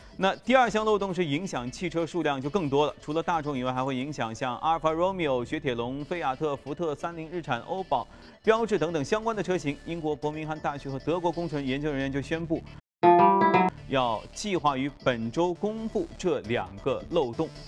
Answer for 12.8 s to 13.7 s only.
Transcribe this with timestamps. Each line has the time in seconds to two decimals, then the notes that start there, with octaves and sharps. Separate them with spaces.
13.03 F3
13.19 G3
13.41 E4
13.54 F#3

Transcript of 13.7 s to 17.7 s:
要计划于本周公布这两个漏洞。